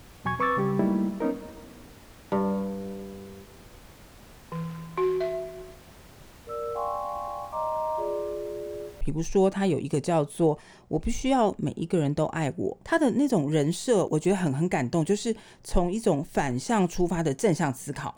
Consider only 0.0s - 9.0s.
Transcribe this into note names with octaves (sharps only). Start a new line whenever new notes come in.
E2 B2 F#3 G#5 C#6 G#6
C4 B4 C#6 D6 E6 A6
C#3 G3 G4
F#3 G3 A3 A#3 D#4 E4
B3 C#4 D#4 A#4
G2
E3
F#4
E5
A#4 D5 E6
D5 F5 G5 G#5 C6 C#6
D#5 A#5 C6 D6
F4 G#4 D5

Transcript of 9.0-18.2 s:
比如说，他有一个叫做“我不需要每一个人都爱我”，他的那种人设，我觉得很很感动，就是从一种反向出发的正向思考。